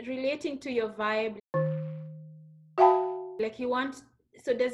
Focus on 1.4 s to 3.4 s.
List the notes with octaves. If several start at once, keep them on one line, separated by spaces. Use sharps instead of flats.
D#3
F#4 E5 F5 G5 A5 B5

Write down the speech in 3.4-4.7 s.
Like you want, so does